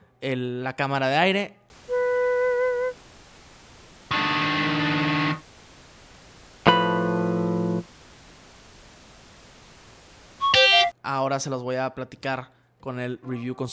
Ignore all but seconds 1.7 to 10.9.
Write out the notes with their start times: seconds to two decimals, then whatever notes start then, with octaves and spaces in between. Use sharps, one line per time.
1.89 B4
4.11 D#3 D4
6.67 A2 F3 B4 B5
10.41 C#6
10.55 G4 C5
10.71 F5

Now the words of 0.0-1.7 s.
la cámara de aire.